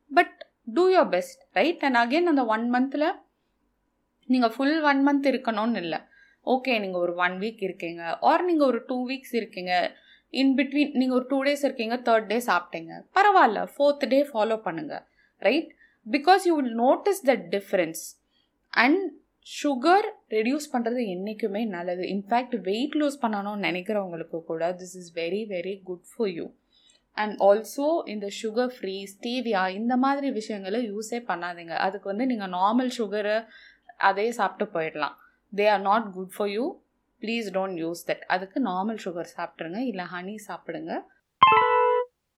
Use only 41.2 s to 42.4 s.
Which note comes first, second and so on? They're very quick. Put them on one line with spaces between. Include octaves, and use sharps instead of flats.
C6 A5 A4 B5 B4